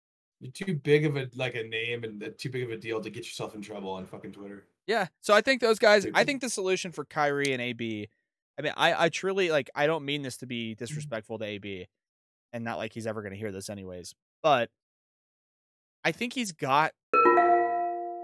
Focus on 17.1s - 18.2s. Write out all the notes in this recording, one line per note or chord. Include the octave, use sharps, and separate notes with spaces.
A#4
F4
F5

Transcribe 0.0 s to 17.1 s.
You're too big of a like a name and too big of a deal to get yourself in trouble on fucking Twitter. Yeah. So I think those guys. I think the solution for Kyrie and AB. I mean, I I truly like. I don't mean this to be Mm-hmm. disrespectful to AB, and not like he's ever going to hear this anyways. But I think he's got